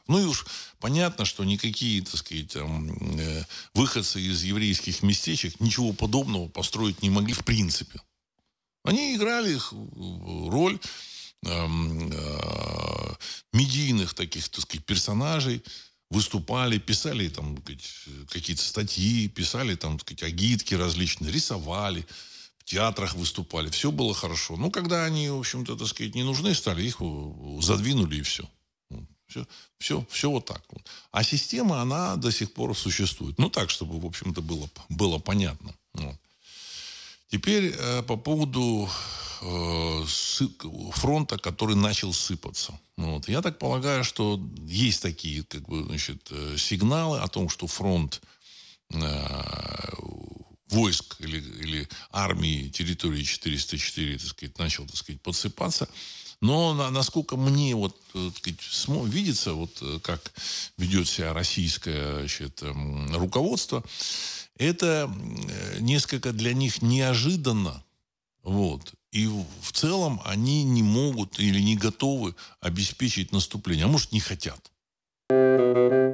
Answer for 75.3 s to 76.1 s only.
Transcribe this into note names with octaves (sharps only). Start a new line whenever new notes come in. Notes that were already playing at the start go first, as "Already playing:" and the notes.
Already playing: C3
B2
B2
C3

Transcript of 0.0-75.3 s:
Ну и уж понятно, что никакие, так сказать, э, выходцы из еврейских местечек ничего подобного построить не могли в принципе. Они играли роль эм, э, медийных таких, так сказать, персонажей, выступали, писали там какие-то статьи, писали там, так сказать, агитки различные, рисовали– театрах выступали, все было хорошо. Ну, когда они, в общем-то, так сказать, не нужны стали, их задвинули и все. Все, все, все вот так. Вот. А система, она до сих пор существует. Ну, так, чтобы, в общем-то, было, было понятно. Вот. Теперь э, по поводу э, фронта, который начал сыпаться. Вот. Я так полагаю, что есть такие как бы, значит, э, сигналы о том, что фронт э, войск или, или армии территории 404, так сказать, начал, так сказать, подсыпаться. Но на, насколько мне вот, э, так сказать, видится, вот э, как ведет себя российское значит, эм, руководство, это э, несколько для них неожиданно. Вот. И в целом они не могут или не готовы обеспечить наступление. А может, не хотят